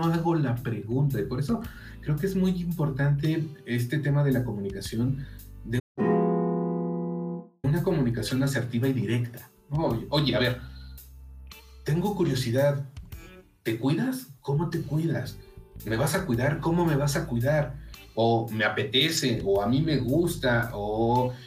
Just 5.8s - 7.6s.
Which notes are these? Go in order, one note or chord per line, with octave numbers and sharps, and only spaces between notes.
F3 G#3 B3 F#4 G4